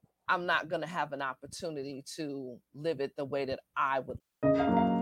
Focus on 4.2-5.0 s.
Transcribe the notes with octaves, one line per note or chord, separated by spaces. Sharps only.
C#3 D#5
F5
F#3 A#3
F5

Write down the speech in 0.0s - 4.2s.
I'm not going to have an opportunity to live it the way that I would